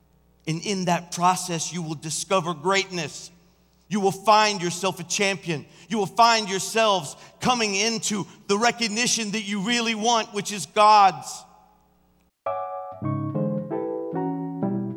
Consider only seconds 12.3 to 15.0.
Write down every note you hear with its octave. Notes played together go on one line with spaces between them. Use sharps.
C#5 E5 F#5 G#5 D6
G#2 C#3 D#4 C#6
D3 E3 G#3 C5
E4 G4 A4 B4
E3 C#4 F#4 A#5
B2 G3 E4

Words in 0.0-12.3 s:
And in that process, you will discover greatness. You will find yourself a champion. You will find yourselves coming into the recognition that you really want, which is God's.